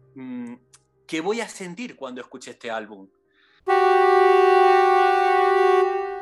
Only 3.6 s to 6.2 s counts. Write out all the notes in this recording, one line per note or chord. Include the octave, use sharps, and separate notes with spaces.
F#4 G4